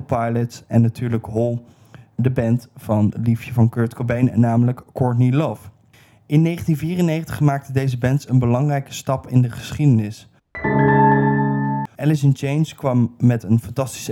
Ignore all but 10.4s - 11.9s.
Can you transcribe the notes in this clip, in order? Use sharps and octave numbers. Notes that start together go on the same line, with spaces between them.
B6
C#3 G#3 D#4 A5 A6
G#6
A5 A6
A5 A6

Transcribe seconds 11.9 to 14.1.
Alice in Chains kwam met een fantastische